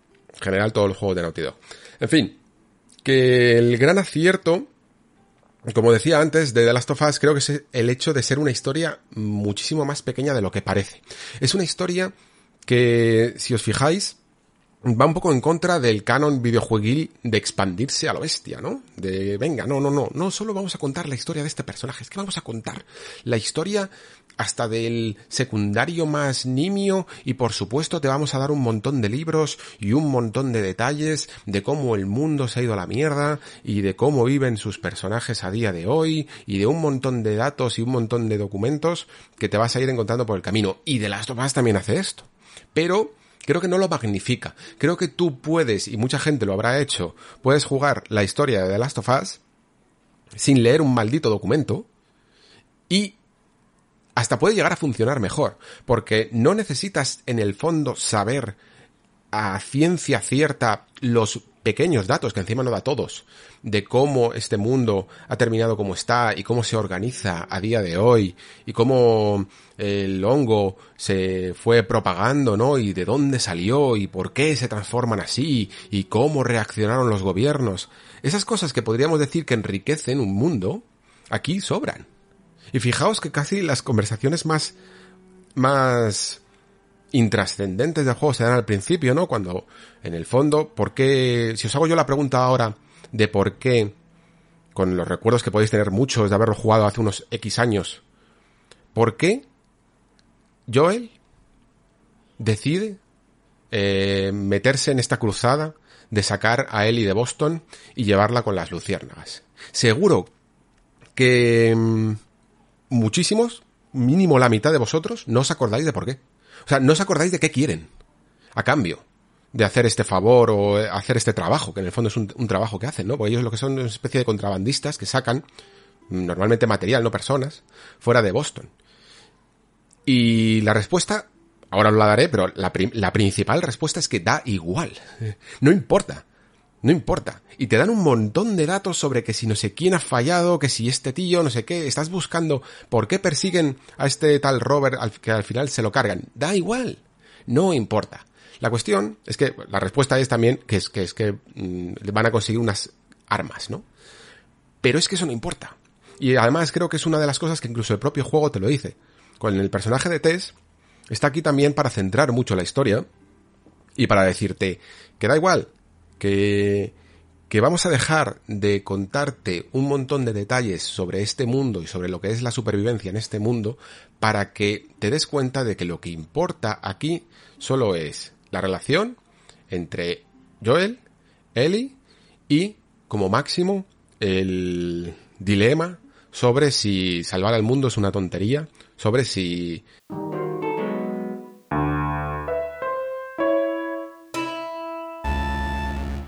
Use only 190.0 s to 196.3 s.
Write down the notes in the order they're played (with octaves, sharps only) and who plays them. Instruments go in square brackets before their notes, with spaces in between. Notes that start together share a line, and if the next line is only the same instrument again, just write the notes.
[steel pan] D#3 G3 D#4
[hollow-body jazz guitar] D#3 [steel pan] F4 F#4 C5
[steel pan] D#4 [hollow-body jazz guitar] A4
[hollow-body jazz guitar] F#3 G#3 B3
[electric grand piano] D2
B4 E5
C5
E4 C#5
[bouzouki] E4
[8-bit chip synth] C#2 [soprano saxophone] A5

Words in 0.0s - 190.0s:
en general, todos los juegos de Naughty Dog. En fin, que el gran acierto, como decía antes, de The Last of Us, creo que es el hecho de ser una historia muchísimo más pequeña de lo que parece. Es una historia que, si os fijáis, va un poco en contra del canon videojueguil de expandirse a lo bestia, ¿no? De, venga, no, no, no, no solo vamos a contar la historia de este personaje, es que vamos a contar la historia hasta del secundario más nimio y por supuesto te vamos a dar un montón de libros y un montón de detalles de cómo el mundo se ha ido a la mierda y de cómo viven sus personajes a día de hoy y de un montón de datos y un montón de documentos que te vas a ir encontrando por el camino. Y de Last of Us también hace esto. Pero creo que no lo magnifica. Creo que tú puedes, y mucha gente lo habrá hecho, puedes jugar la historia de The Last of Us sin leer un maldito documento y hasta puede llegar a funcionar mejor, porque no necesitas en el fondo saber a ciencia cierta los pequeños datos, que encima no da todos, de cómo este mundo ha terminado como está y cómo se organiza a día de hoy y cómo el hongo se fue propagando, ¿no? Y de dónde salió y por qué se transforman así y cómo reaccionaron los gobiernos. Esas cosas que podríamos decir que enriquecen un mundo, aquí sobran. Y fijaos que casi las conversaciones más, más intrascendentes del juego se dan al principio, ¿no? Cuando, en el fondo, ¿por qué? Si os hago yo la pregunta ahora de por qué, con los recuerdos que podéis tener muchos de haberlo jugado hace unos X años, ¿por qué Joel decide eh, meterse en esta cruzada de sacar a Ellie de Boston y llevarla con las luciérnagas? Seguro que mm, muchísimos, mínimo la mitad de vosotros, no os acordáis de por qué. O sea, no os acordáis de qué quieren a cambio de hacer este favor o hacer este trabajo, que en el fondo es un, trabajo que hacen, ¿no? Porque ellos lo que son es una especie de contrabandistas que sacan normalmente material, no personas, fuera de Boston. Y la respuesta, ahora lo la daré, pero la, la principal respuesta es que da igual. No importa. No importa. Y te dan un montón de datos sobre que si no sé quién ha fallado, que si este tío, no sé qué, estás buscando por qué persiguen a este tal Robert que al final se lo cargan. Da igual. No importa. La cuestión es que la respuesta es también que es que, es que mm, van a conseguir unas armas, ¿no? Pero es que eso no importa. Y además creo que es una de las cosas que incluso el propio juego te lo dice. Con el personaje de Tess está aquí también para centrar mucho la historia y para decirte que da igual, que, que vamos a dejar de contarte un montón de detalles sobre este mundo y sobre lo que es la supervivencia en este mundo para que te des cuenta de que lo que importa aquí solo es la relación entre Joel, Ellie y como máximo el dilema sobre si salvar al mundo es una tontería, sobre si